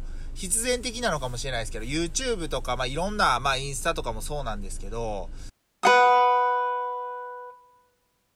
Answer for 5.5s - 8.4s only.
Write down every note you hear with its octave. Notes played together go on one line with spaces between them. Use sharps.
B4 F#5 D#6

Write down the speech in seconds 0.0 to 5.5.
必然的なのかもしれないですけど、YouTube とか、まあ、いろんな、まあ、インスタとかもそうなんですけど、